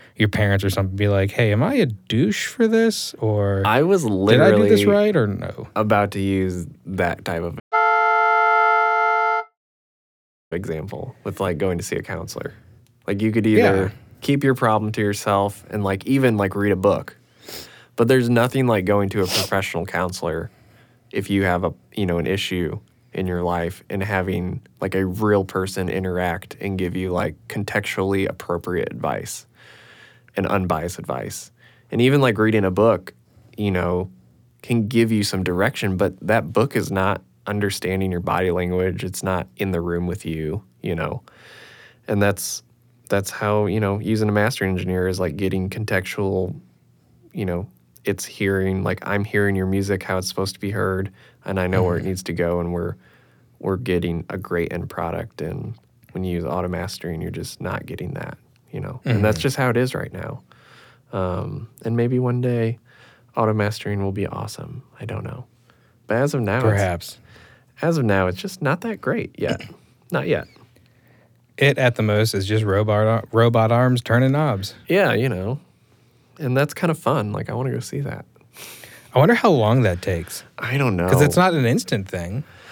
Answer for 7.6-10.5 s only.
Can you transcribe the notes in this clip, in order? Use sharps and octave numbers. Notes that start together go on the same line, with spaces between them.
A4 F5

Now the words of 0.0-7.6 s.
your parents or something, be like, "Hey, am I a douche for this, or I was did literally I do this right, or no?" about to use that type of